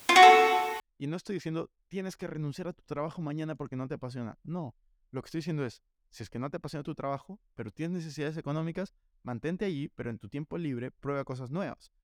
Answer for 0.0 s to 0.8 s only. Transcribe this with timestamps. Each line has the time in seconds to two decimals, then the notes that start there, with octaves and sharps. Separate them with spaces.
0.09 F4
0.16 F#4
0.23 A4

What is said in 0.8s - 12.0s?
Y no estoy diciendo, tienes que renunciar a tu trabajo mañana porque no te apasiona. No, lo que estoy diciendo es, si es que no te apasiona tu trabajo, pero tienes necesidades económicas, mantente allí, pero en tu tiempo libre prueba cosas nuevas.